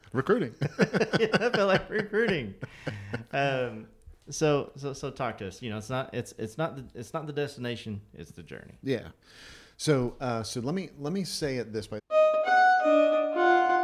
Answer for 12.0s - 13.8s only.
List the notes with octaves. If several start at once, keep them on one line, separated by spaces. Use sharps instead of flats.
D#5
F#5
D4 D#5
F4 F#5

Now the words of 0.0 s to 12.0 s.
Recruiting. yeah, that felt like recruiting. Um, so so so talk to us. You know, it's not it's it's not the, it's not the destination. It's the journey. Yeah. So, uh, so let me let me say it this way.